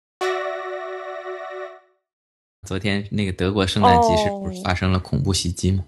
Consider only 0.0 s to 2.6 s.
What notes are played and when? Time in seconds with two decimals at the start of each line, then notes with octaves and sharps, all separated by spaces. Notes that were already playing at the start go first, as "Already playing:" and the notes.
0.21 F#4 D5 E5 A#6